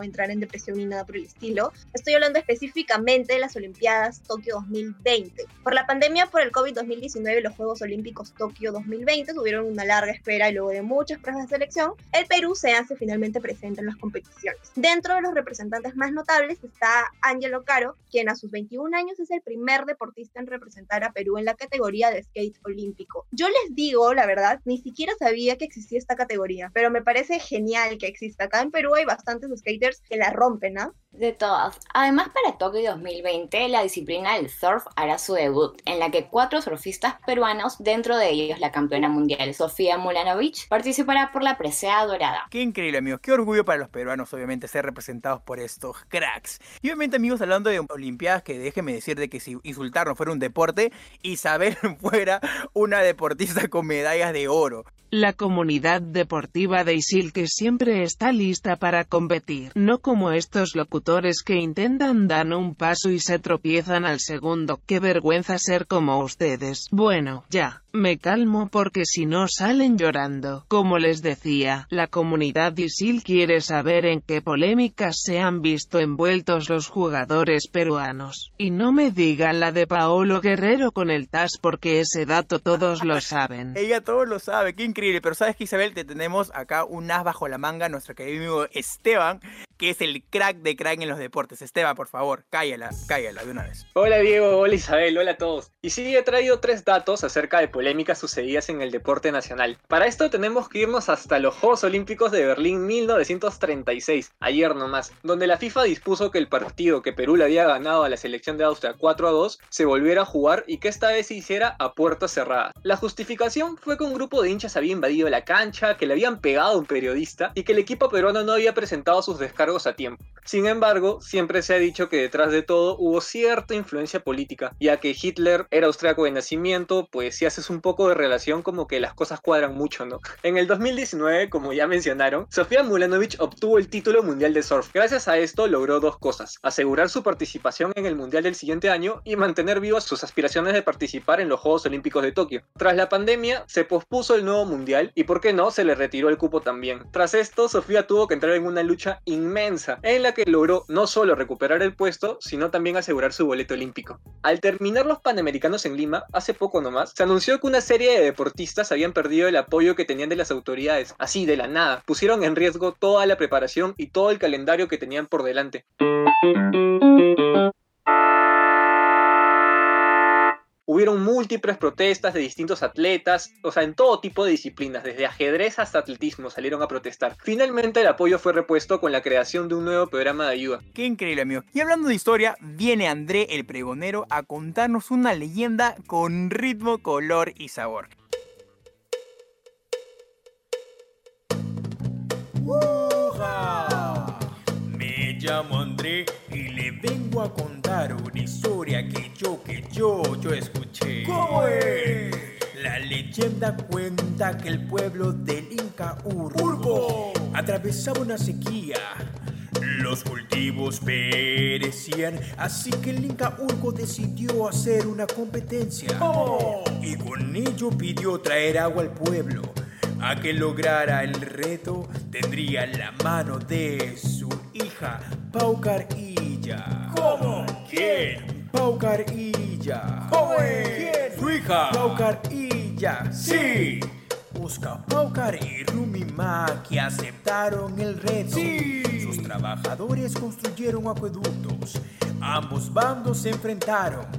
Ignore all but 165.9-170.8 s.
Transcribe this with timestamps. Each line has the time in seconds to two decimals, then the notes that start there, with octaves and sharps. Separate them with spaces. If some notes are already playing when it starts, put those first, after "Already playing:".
166.01 D3
166.27 A5
166.43 F3
166.55 G2
166.74 F#3
167.02 C#4
167.18 F3
167.38 D3
167.54 G3
168.07 D4 F4 A4 D#5 E5 A5